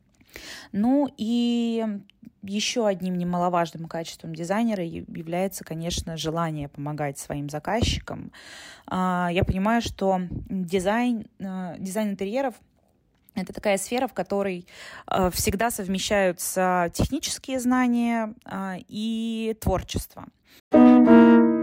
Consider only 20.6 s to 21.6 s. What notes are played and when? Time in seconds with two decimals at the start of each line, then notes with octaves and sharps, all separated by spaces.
20.74 B3 D#4
21.07 A#3 E4